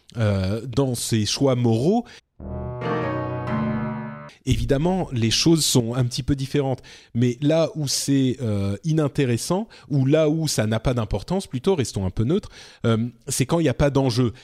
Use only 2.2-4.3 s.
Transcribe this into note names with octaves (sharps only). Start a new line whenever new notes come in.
D#1 B2
E2 D#3 A3 A#3
F#1 D#4 C#5
D2 A3 A#3 C6